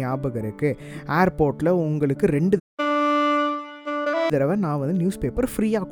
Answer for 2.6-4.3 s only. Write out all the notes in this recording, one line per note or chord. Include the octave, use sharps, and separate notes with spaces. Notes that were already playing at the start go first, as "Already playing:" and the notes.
D4
D4
D4
E4